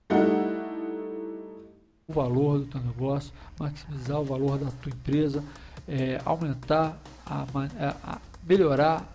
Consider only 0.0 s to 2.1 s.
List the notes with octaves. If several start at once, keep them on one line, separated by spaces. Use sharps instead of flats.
G3 A3 D#4 E4 F#5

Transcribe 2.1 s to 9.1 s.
valor do teu negócio, maximizar o valor da tua empresa, é, aumentar a, a, melhorar